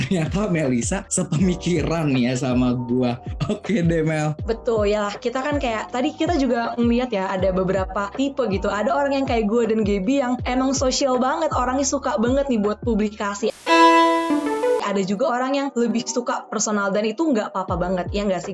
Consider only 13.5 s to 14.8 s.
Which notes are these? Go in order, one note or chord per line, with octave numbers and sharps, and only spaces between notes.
E4 B4
D4
A4
B4